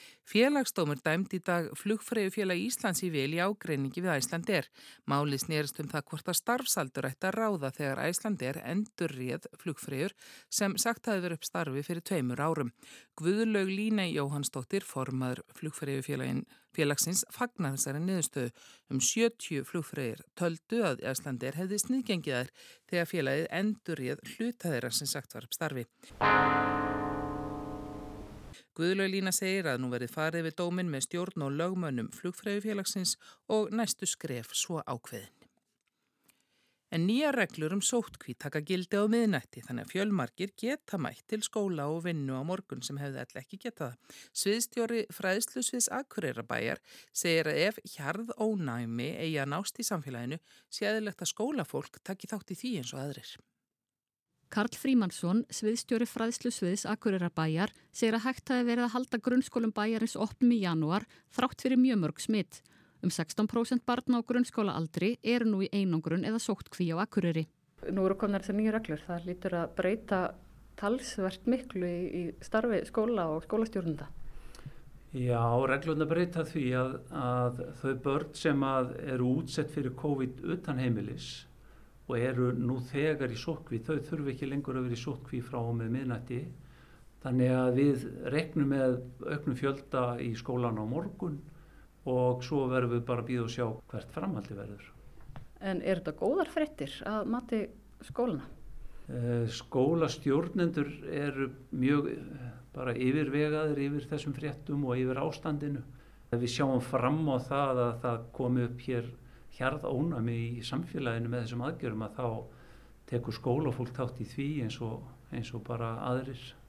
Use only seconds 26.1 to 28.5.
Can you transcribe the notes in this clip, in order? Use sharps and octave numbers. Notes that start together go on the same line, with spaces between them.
G#2 D3 G#3 C4 D4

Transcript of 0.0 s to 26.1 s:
Félagsdómur dæmt í dag flugfræðufélag Íslands í vil í ágreiningi við Æslandir. Máli snýrst um það hvort að starfsaldur ætti að ráða þegar Æslandir endur réð flugfræður sem sagt hafi verið upp starfi fyrir tveimur árum. Guðlaug Lína Jóhannsdóttir, formaður flugfræðufélagin félagsins, fagnar þessari niðurstöðu. Um 70 flugfræðir töldu að Æslandir hefði sniðgengiðar þegar félagið endur réð hlutaðira sem sagt var upp starfi.